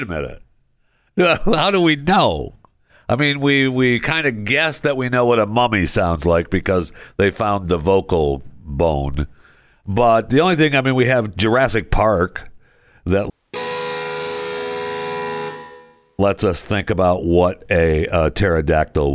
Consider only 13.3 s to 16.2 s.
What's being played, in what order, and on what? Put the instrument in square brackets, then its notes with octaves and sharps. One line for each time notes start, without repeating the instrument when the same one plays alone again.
[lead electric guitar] G#4 B4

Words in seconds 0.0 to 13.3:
a minute. How do we know? I mean, we, we kind of guess that we know what a mummy sounds like because they found the vocal bone. But the only thing, I mean, we have Jurassic Park that